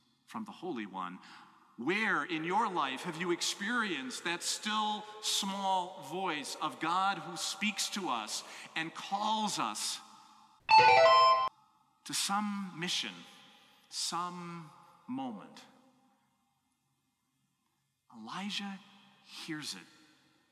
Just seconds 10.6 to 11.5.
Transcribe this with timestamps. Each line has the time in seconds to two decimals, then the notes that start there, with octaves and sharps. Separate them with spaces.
10.71 A5
10.79 B4
10.88 G5
10.97 E5
11.05 C6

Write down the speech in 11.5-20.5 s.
to some mission, some moment. Elijah hears it